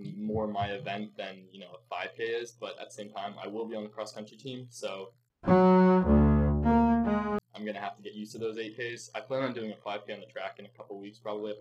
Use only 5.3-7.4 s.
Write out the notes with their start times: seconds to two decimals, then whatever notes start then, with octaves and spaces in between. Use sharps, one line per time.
5.45 F#3
6.05 D2
6.66 A#3
7.04 G#3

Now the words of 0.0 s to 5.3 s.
more my event than you know a 5K is. But at the same time, I will be on the cross country team, so